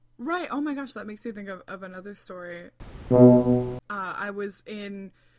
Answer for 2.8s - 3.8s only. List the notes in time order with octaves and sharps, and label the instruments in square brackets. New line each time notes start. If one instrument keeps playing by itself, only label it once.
[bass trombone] B2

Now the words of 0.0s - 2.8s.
Right. Oh my gosh, that makes me think of, of another story.